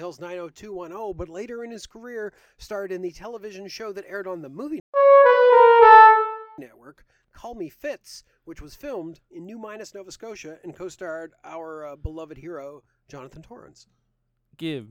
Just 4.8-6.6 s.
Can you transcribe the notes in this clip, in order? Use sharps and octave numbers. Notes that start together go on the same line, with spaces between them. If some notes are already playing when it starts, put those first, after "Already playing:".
C#5
B4
A#4
A4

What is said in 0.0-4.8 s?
Hills 90210, but later in his career starred in the television show that aired on the movie